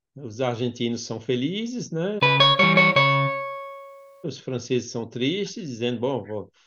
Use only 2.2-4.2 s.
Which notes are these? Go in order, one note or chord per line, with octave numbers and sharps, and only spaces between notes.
C#3 B4
C#5
E3 G3 C#5
C#5
C#3 C#5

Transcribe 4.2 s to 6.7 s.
Os franceses são tristes, dizendo, bom,